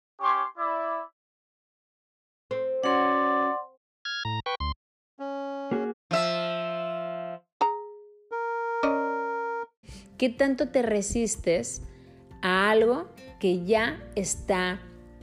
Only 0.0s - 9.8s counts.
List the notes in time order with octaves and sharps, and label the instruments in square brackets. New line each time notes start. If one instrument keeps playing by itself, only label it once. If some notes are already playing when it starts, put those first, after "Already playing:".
[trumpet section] C#4 G4 C#5 C6 D6
E4 D5
[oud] C4
[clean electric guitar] C#4 F#4 [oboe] D5 [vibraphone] F#5 C6
[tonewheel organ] F6 G#6
A2 A#5
B4 G5 C#6
D2 C6
[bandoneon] C#4
[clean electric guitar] A#3 F#4 G#4
[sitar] F3 E5
[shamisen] G#4 A#5
[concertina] A#4
[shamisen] C#4 D5 D#5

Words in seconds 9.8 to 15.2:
¿Qué tanto te resistes a algo que ya está